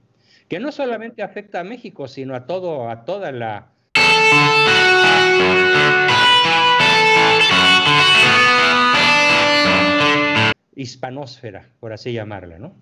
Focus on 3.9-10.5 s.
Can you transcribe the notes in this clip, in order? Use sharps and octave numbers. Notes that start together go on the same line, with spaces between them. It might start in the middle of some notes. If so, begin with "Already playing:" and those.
E2 A4
D3
A2 F#4
E3
F#2
D3
A2 B4
E3
E2 A4
E3
A4
F#2 F#4
D3
F#4
A3
A2 B3
E3
E2 D4
E3
F#2
D3
A2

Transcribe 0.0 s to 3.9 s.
Que no solamente afecta a México, sino a todo, a toda la